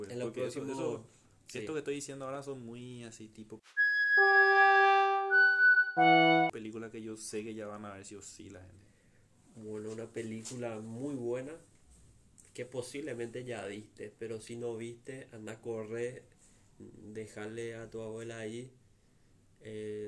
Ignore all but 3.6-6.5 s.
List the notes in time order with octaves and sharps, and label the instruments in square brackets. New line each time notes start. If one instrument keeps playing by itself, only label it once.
[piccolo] G#6
[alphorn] G4
[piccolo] F#6
[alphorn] E3 [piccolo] F#5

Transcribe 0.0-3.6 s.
pues. en lo Porque eso, próximo- eso- sí. esto que estoy diciendo ahora son muy así, tipo